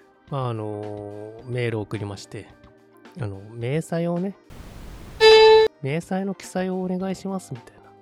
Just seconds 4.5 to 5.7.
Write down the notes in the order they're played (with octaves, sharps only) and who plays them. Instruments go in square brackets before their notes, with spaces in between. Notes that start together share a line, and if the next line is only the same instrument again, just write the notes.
[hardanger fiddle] A4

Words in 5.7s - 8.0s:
明細の記載をお願いしますみたい